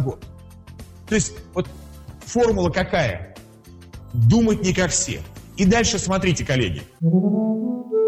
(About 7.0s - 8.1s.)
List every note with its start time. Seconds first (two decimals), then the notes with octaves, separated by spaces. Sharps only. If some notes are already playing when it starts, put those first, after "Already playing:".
7.01 E3
7.11 F#3
7.21 G#3
7.31 A3
7.60 B3
7.91 A4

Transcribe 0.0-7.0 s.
год. То есть вот формула какая? Думать не как все. И дальше смотрите, коллеги,